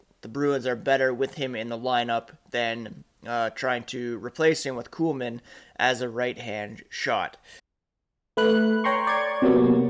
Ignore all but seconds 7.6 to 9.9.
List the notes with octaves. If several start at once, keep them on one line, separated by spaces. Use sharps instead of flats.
A3 B4 F#6
C#5 G5 A#5 C6 C#6
D5 C#6 G#6
C3 F#3 A#3 B3